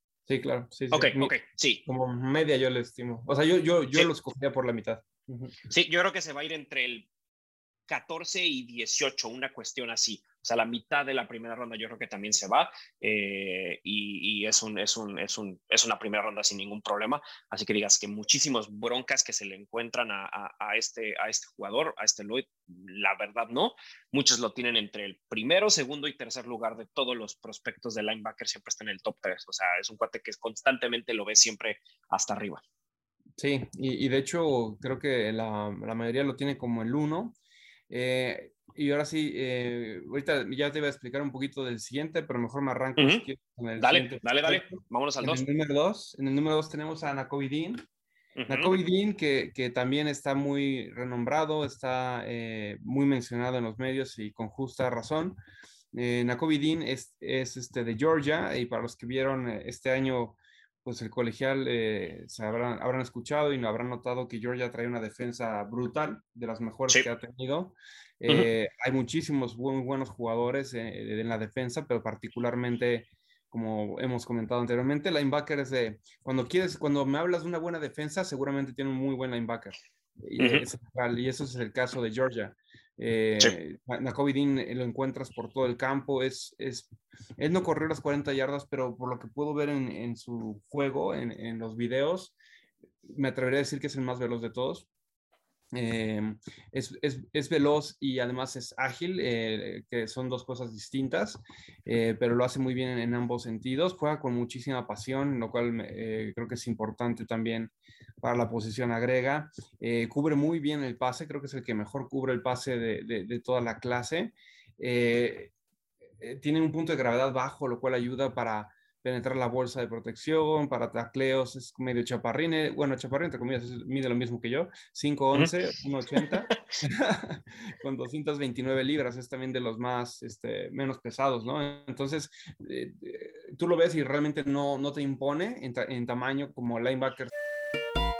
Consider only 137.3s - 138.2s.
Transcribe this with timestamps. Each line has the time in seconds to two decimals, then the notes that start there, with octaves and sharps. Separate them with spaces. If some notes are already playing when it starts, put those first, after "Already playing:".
137.32 D5
137.74 A#4
137.95 A1 F5 B5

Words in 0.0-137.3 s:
Sí, claro. Sí, ok, ok, sí. Como media yo le estimo. O sea, yo, yo, yo los cogía por la mitad. Sí, yo creo que se va a ir entre el 14 y 18, una cuestión así. O sea, la mitad de la primera ronda yo creo que también se va eh, y, es, un, es, un, es, un, es una primera ronda sin ningún problema. Así que digas que muchísimos broncas que se le encuentran a, este, a este jugador, a este Lloyd, la verdad no. Muchos lo tienen entre el primero, segundo y tercer lugar de todos los prospectos de linebacker, siempre está en el top 3. O sea, es un cuate que constantemente lo ve siempre hasta arriba. Sí, y, y de hecho creo que la, la mayoría lo tiene como el 1 eh, y ahora sí, eh, ahorita ya te voy a explicar un poquito del siguiente, pero mejor me arranco con el Dale, dale, dale. Vámonos al 2. En el número 2 en el número dos tenemos a Nakobe Dean. que, que, también está muy renombrado, está eh, muy mencionado en los medios y con justa razón. Eh, Dean es, es, este de Georgia y para los que vieron este año pues el colegial eh, se habrán, habrán escuchado y habrán notado que Georgia trae una defensa brutal, de las mejores que ha tenido. Eh, hay muchísimos muy buenos jugadores eh, en la defensa, pero particularmente, como hemos comentado anteriormente, linebacker es de, cuando quieres, cuando me hablas de una buena defensa, seguramente tiene un muy buen linebacker. Y, y, eso es el caso de Georgia. Eh, eh, lo encuentras por todo el campo. Es, es, él no corrió las 40 yardas, pero por lo que puedo ver en, en su juego, en, en, los videos, me atrevería a decir que es el más veloz de todos. Em, es, es, es, veloz y además es ágil, eh, que son dos cosas distintas, eh, pero lo hace muy bien en, ambos sentidos. Juega con muchísima pasión, lo cual eh, creo que es importante también para la posición agrega. cubre muy bien el pase, creo que es el que mejor cubre el pase de, de, de toda la clase. tiene un punto de gravedad bajo, lo cual ayuda para penetrar la bolsa de protección, para tacleos, es medio chaparrín, eh, bueno, chaparrín entre comillas mide lo mismo que yo, 5'11, 1'80, con 229 libras, es también de los más, este, menos pesados, ¿no? Entonces, eh, eh, tú lo ves y realmente no, no te impone en, tamaño como linebacker